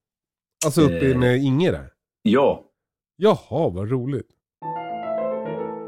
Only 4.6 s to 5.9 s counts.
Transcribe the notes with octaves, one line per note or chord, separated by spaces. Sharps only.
E3 A5
F5
A3 F5
E5
A3 C5
A4
E3 A#4
A4